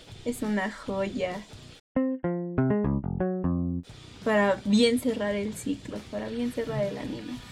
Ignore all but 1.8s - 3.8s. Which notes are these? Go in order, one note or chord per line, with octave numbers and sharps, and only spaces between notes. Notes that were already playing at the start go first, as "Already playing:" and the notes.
C4
F3
C3
G#3
C#2
F1
F#3
F2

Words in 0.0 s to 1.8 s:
es una joya